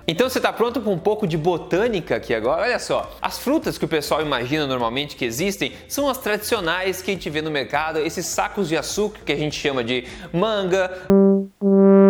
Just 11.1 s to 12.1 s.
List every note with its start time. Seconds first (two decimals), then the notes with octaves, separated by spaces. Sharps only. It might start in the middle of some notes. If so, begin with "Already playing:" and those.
Already playing: G3
11.63 G3